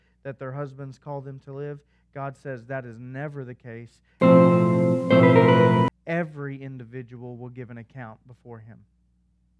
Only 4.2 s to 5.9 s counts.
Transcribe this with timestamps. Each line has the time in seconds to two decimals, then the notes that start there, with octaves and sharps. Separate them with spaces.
4.21 B1 A2 F3 A3 C4 C5
5.11 B1 A2 F3 A3 C4 C5
5.23 B4
5.36 A#4
5.48 B4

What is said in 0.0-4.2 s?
that their husbands call them to live. God says that is never the case.